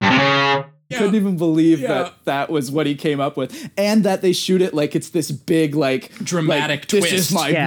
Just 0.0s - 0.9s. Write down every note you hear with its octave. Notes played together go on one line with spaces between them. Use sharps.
G2
C3
C#3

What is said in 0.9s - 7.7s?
Yeah. couldn't even believe Yeah. that that was what he came up with, and that they shoot it like it's this big like Dramatic like, This twist. is my Yeah.